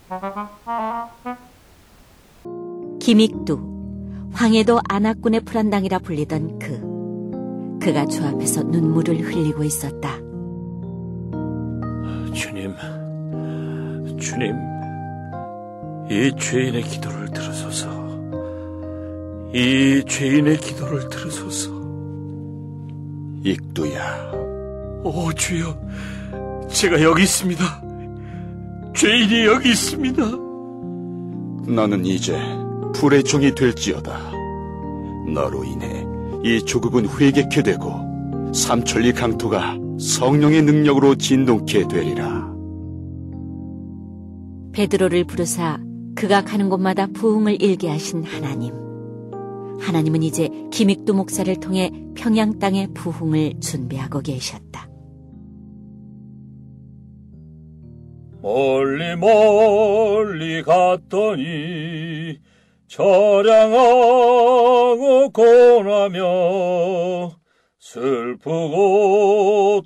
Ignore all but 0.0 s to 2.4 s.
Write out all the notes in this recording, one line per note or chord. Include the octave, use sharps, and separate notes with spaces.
F#3
G3
G#3
A#3
A3
A#3
B3